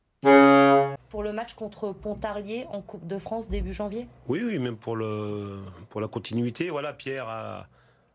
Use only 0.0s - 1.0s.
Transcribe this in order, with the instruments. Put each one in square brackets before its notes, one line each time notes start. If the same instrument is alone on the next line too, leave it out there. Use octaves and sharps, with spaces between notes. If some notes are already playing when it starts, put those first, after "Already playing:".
[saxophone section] C#3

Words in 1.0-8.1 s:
pour le match contre Pontarlier en Coupe de France début janvier Oui, oui, même pour, le, pour la continuité. Voilà, Pierre a.